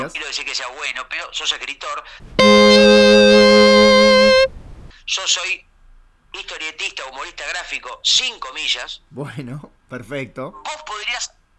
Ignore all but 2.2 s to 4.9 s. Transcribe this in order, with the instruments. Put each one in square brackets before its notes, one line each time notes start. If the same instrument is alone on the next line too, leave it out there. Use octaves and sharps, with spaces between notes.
[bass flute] G#3 [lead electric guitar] C5